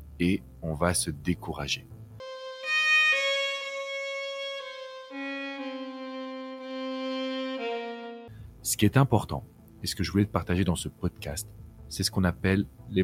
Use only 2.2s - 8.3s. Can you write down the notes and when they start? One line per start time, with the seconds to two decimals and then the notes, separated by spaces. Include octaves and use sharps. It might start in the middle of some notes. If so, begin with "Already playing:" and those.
Already playing: C5
2.65 D#5
3.14 C#5
3.63 C#5
4.62 C5
5.12 C#4
5.61 C4
6.60 C4
7.60 A#3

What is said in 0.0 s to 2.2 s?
et on va se décourager.